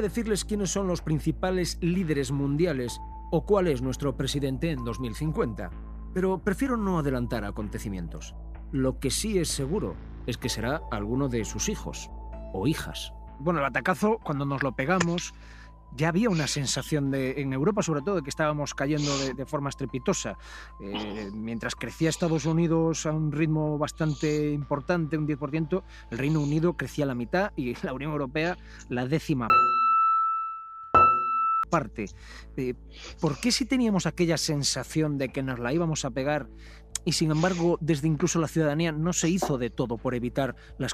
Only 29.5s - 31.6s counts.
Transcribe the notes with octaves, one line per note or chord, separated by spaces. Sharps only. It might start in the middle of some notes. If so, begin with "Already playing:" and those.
Already playing: E6
E6